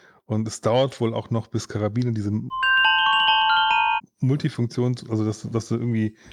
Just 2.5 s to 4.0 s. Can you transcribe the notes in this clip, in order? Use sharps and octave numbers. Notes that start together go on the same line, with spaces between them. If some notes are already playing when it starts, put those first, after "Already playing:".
Already playing: C6
G6 F7
F7
A5 F#7
G7
C#6
F7
F#7
A5 G7
F#7
F6
G7
A#5 D#7